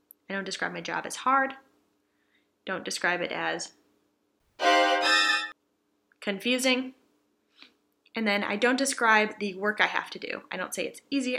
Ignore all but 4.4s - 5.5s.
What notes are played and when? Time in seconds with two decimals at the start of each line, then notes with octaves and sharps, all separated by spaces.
4.61 D#4 G4 C5 F5 F#6
5.03 G#5 D#6 E6 G6 A6 A#6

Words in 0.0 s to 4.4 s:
I don't describe my job as hard. Don't describe it as